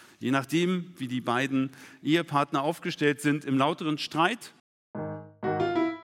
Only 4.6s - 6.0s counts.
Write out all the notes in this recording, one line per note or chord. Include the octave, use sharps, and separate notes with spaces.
G#2 D#3
G#2 D#3 F#4
F4
E4